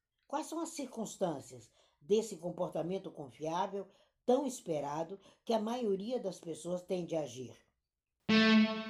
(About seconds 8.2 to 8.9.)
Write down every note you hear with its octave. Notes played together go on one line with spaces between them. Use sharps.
A3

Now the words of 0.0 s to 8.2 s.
Quais são as circunstâncias desse comportamento confiável tão esperado que a maioria das pessoas tende a agir?